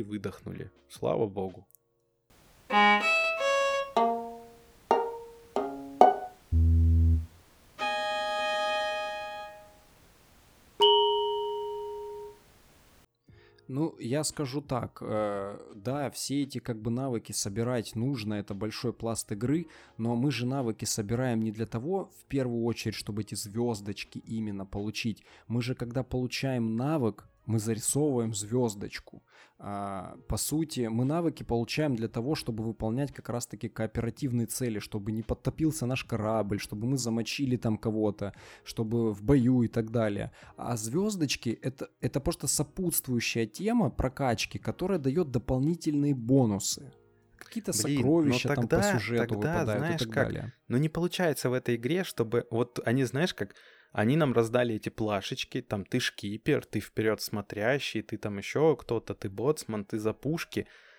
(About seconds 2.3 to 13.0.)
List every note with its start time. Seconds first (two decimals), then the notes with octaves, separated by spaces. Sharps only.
2.70 G#3
3.02 E5
3.39 C#5
3.97 A#3
4.91 A#4
5.56 C#3
6.01 F#5
6.52 E2
7.78 D#5 G#5
10.80 G#4 A#5 F#7 G7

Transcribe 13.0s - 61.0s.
Ну, я скажу так, э, да, все эти как бы навыки собирать нужно, это большой пласт игры, но мы же навыки собираем не для того, в первую очередь, чтобы эти звездочки именно получить. Мы же, когда получаем навык, мы зарисовываем звездочку. А, по сути, мы навыки получаем для того, чтобы выполнять как раз-таки кооперативные цели, чтобы не подтопился наш корабль, чтобы мы замочили там кого-то, чтобы в бою и так далее. А звездочки это, это просто сопутствующая тема прокачки, которая дает дополнительные бонусы какие-то сокровища тогда, там по сюжету тогда, выпадают знаешь, и так как, далее. Но не получается в этой игре, чтобы вот они, знаешь, как они нам раздали эти плашечки, там ты шкипер, ты вперед смотрящий, ты там еще кто-то, ты боцман, ты за пушки.